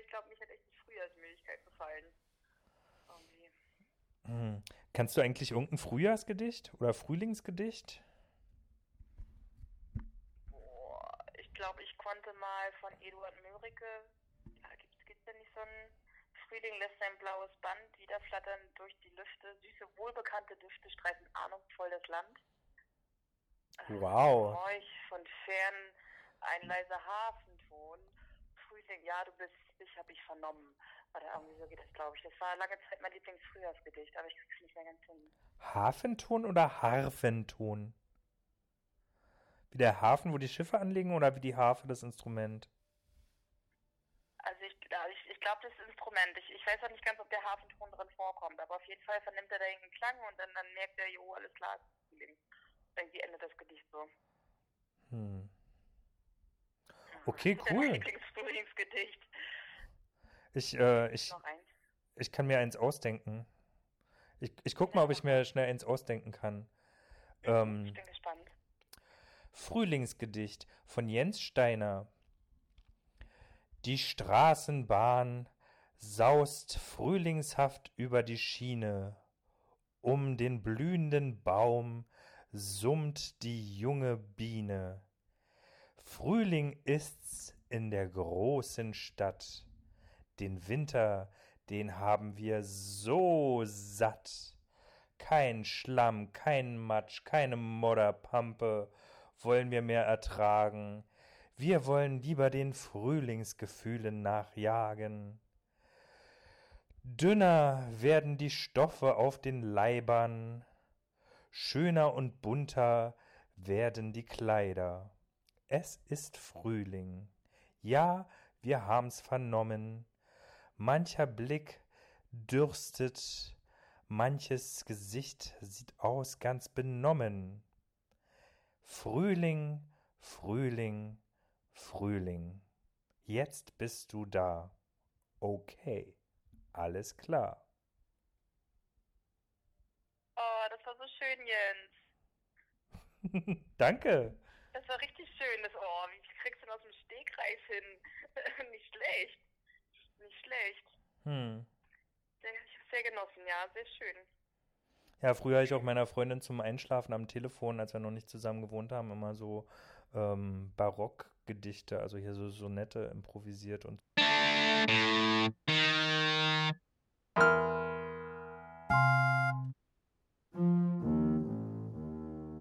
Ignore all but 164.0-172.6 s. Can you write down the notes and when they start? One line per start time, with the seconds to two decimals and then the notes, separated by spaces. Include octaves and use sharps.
164.18 A3 D4
164.88 A2
165.68 D#3
167.36 E2 A#4 B5 C6 F6
168.90 C3 F5 G#5 C6
170.55 F3
171.01 D#2
171.45 A1
171.96 D#2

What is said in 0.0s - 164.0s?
ich glaube, mich hat echt die Frühjahrsmüdigkeit befallen. Irgendwie. Hm. Kannst du eigentlich irgendein Frühjahrsgedicht oder Frühlingsgedicht? Boah, ich glaube, ich konnte mal von Eduard Mörike, ja, gibt's, gibt's denn nicht so ein Frühling lässt sein blaues Band wieder flattern durch die Lüfte, süße, wohlbekannte Düfte streifen ahnungsvoll das Land. Wow. Euch von fern ein leiser Hafenton. Frühling, ja, du bist, dich habe ich vernommen. Oder irgendwie so geht das, glaube ich. Das war lange Zeit mein Lieblingsfrühjahrsgedicht, aber ich krieg's nicht mehr ganz hin. Hafenton oder Harfenton? Wie der Hafen, wo die Schiffe anlegen oder wie die Harfe das Instrument? Also ich, ich, ich glaube, das ist Instrument. Ich, ich weiß auch nicht ganz, ob der Hafenton drin vorkommt, aber auf jeden Fall vernimmt er da irgendeinen Klang und dann, dann merkt er, jo, alles klar. Irgendwie endet das Gedicht so. Hm. Okay, cool. Mein Lieblingsfrühlingsgedicht. Ich, äh, ich, ich kann mir eins ausdenken. Ich, ich guck mal, ob ich mir schnell eins ausdenken kann. Ich Ähm, bin gespannt. Frühlingsgedicht von Jens Steiner. Die Straßenbahn saust frühlingshaft über die Schiene. Um den blühenden Baum summt die junge Biene. Frühling ist's in der großen Stadt. Den Winter, den haben wir so satt. Kein Schlamm, kein Matsch, keine Modderpampe wollen wir mehr ertragen. Wir wollen lieber den Frühlingsgefühlen nachjagen. Dünner werden die Stoffe auf den Leibern, schöner und bunter werden die Kleider. Es ist Frühling, ja, wir haben's vernommen. Mancher Blick dürstet, manches Gesicht sieht aus ganz benommen. Frühling, Frühling, Frühling. Jetzt bist du da. Okay, alles klar. Oh, das war so schön, Jens. Danke. Das war richtig schön. Das, oh, wie kriegst du denn aus dem Stegreif hin? nicht schlecht. Nicht schlecht. Hm. Sehr, ich hab's sehr genossen, ja, sehr schön. Ja, früher habe ich auch meiner Freundin zum Einschlafen am Telefon, als wir noch nicht zusammen gewohnt haben, immer so ähm, Barockgedichte, also hier so Sonette improvisiert und